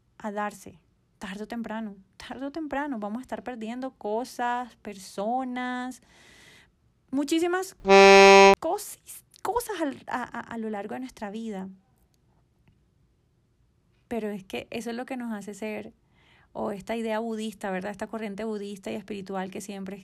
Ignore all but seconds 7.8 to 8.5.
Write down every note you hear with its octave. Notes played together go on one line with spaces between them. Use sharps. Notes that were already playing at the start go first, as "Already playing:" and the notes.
G3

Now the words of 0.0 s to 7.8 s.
a darse tarde o temprano, tarde o temprano vamos a estar perdiendo cosas, personas, muchísimas